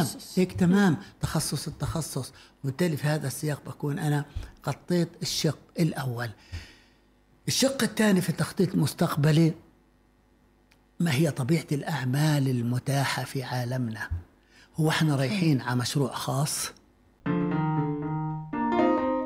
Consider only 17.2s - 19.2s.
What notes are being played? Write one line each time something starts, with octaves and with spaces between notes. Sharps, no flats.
D3 F3
D3
D#3
D3
D#3
A#3 D4
F4
C4 D#4
C4 D#4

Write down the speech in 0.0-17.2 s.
التخصص. هيك تمام. تخصص التخصص. وبالتالي في هذا السياق بكون أنا غطيت الشق الأول. الشق الثاني في التخطيط المستقبلي ما هي طبيعة الأعمال المتاحة في عالمنا؟ هو إحنا رايحين على مشروع خاص.